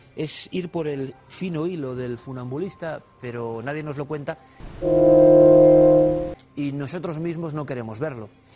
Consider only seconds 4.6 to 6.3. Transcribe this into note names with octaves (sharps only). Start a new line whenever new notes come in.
D#3 E4 F4 C5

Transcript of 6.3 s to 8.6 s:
y nosotros mismos no queremos verlo.